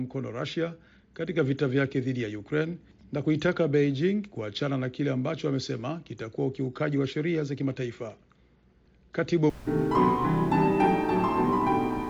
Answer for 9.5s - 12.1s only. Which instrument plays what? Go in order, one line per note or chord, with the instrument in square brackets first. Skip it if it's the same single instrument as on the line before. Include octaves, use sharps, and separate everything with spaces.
[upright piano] C3 D#3 A3
B5
B2 F#3 B3 C6
C3 E3 G3
E3 G3 D#4 A5
F#3 A3 D#4 G5
A2 F#3 A3 E4 A5
C6
B2 G3 B3 D#4
B5
B2 A3 D#4 G5